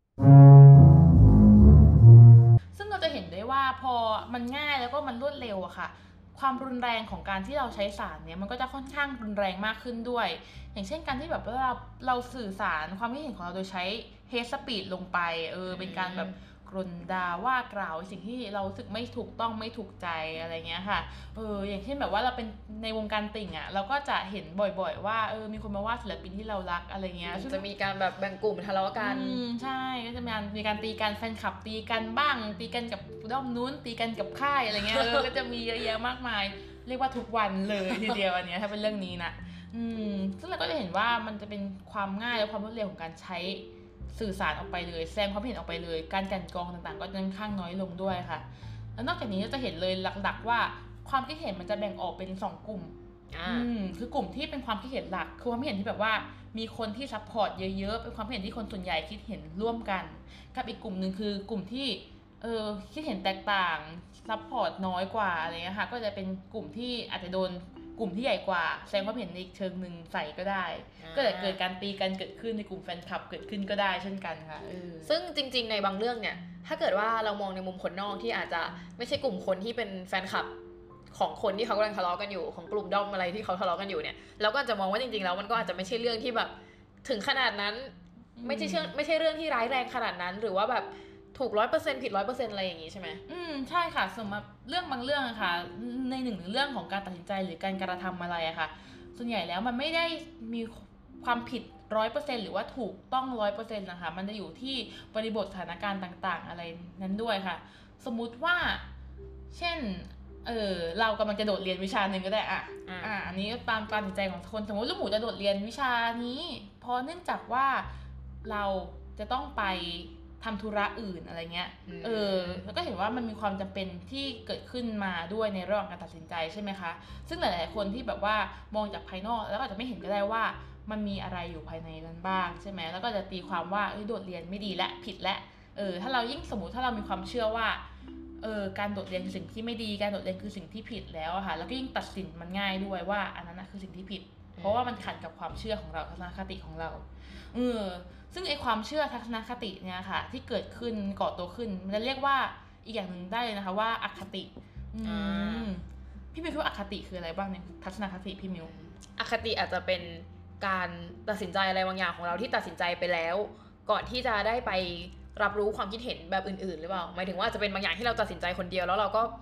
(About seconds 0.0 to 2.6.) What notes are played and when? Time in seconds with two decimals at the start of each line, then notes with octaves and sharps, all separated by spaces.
0.21 C#3
0.75 E2
1.18 G#1
1.62 D2
2.00 A#2